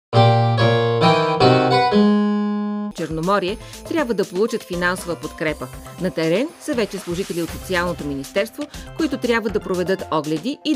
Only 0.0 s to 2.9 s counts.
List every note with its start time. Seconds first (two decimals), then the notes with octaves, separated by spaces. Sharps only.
0.13 A#2 G4
0.58 A#2 C#5
1.01 D#3 E3 D#5 G5
1.41 C3 D#3 F#4
1.71 B4 F#5
1.92 G#3